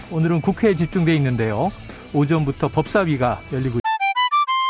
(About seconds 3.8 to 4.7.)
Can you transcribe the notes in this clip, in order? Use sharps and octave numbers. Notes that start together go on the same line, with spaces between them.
A5
G5
B5
D6
C6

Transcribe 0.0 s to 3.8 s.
오늘은 국회에 집중돼 있는데요. 오전부터 법사위가 열리고